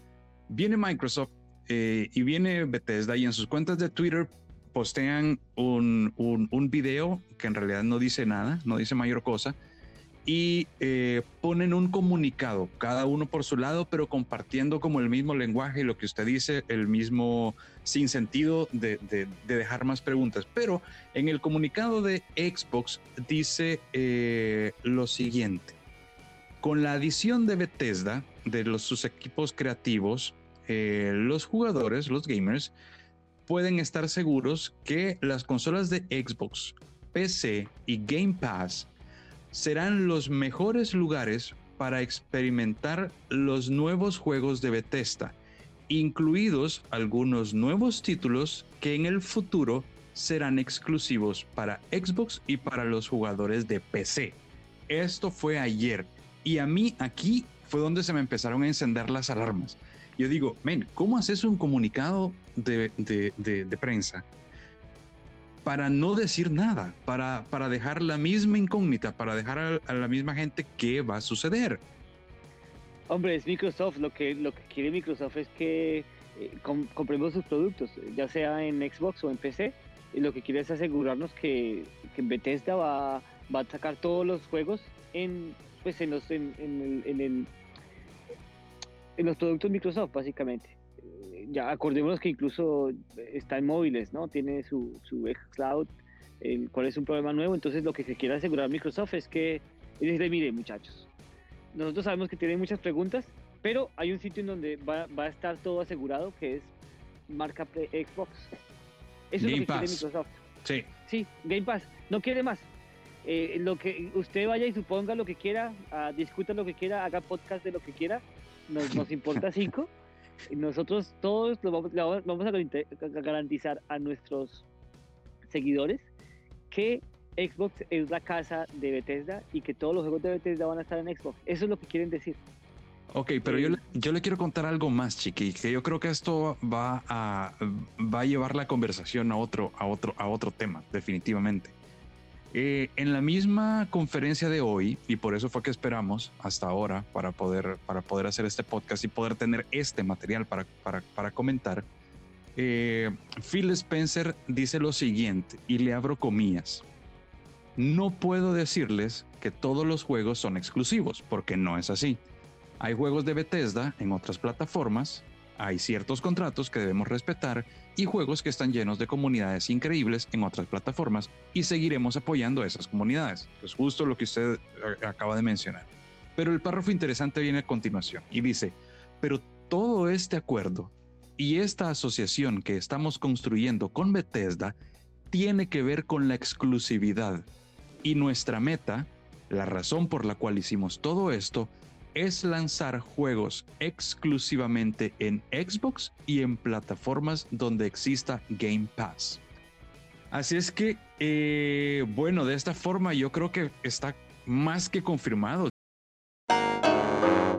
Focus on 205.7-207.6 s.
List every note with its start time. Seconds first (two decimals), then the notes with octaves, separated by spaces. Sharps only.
206.50 G#1 A#3 F#5 A#5
206.83 D2 G#2 D#4 F#4 E5
207.22 F#2 E4 C5 D#6